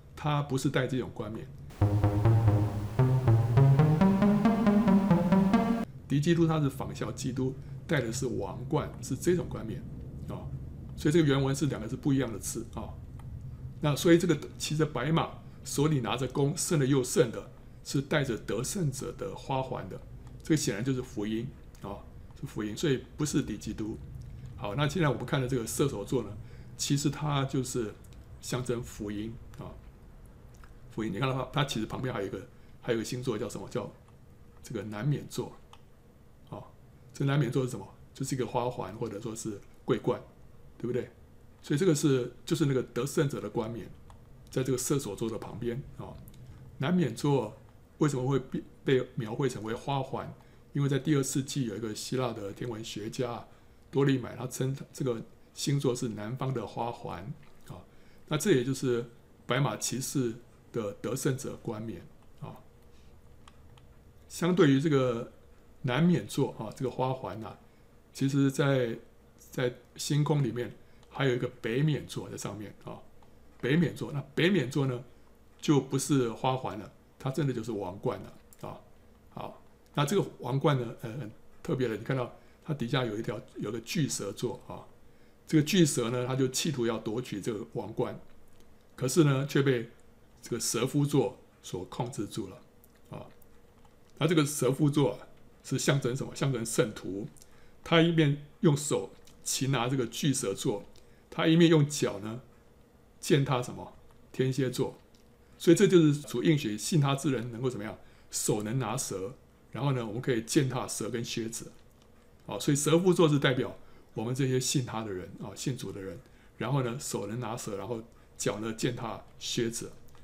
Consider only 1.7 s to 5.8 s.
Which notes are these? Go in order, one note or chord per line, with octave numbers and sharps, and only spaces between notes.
G#2
G#2
A#2
G#2
C3
A#2
C#3
D#3
G3
G#3
A#3
G#3
G3
F3
G3
A#3